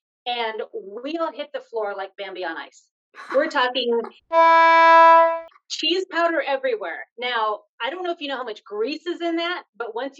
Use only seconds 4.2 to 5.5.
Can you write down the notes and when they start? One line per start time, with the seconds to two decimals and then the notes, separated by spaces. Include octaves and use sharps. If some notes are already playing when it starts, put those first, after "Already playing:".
4.33 E4